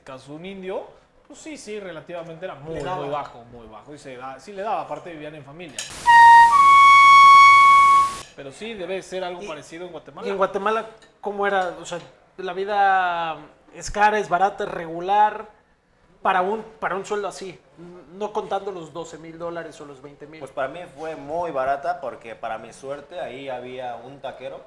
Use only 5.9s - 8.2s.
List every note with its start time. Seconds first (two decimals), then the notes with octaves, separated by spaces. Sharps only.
6.08 A#5
6.53 C#6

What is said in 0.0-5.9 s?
caso un indio, pues sí, sí, relativamente era muy, muy bajo, muy bajo. Y se da, sí le daba, aparte vivían en familia.